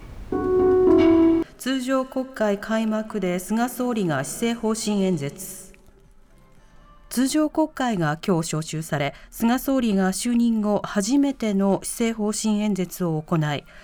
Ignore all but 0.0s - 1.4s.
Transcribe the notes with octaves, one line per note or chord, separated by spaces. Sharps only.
F#4
F#4
E4